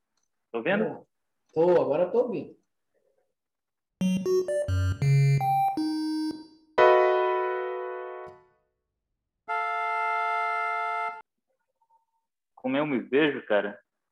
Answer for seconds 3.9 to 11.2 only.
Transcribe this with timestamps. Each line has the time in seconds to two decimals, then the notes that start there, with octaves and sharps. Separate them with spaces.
4.01 F#3
4.26 F#4
4.48 D5
4.68 F#2
5.02 C#3
5.41 G5
5.77 D#4
6.78 F#4 A4 B4 D#5 F5 B5
9.48 A4 F5